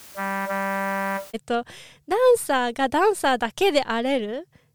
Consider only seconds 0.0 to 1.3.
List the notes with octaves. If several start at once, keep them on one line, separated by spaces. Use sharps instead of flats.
G3
G3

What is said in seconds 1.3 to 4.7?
えっとダンサーがダンサーだけであれる？